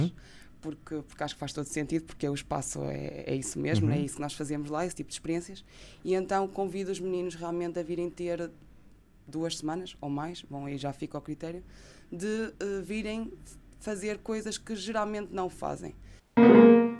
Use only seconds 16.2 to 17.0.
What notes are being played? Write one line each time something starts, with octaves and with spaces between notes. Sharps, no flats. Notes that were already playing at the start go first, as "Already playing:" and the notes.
A#3
B3
G#3
A#3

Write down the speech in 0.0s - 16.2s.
Uhum. Porque, porque acho que faz todo sentido, porque o espaço é, é isso mesmo, uhum. é isso que nós fazemos lá, esse tipo de experiências. E então convido os meninos realmente a virem ter duas semanas ou mais, bom, aí já fica ao critério, de uh, virem fazer coisas que geralmente não fazem.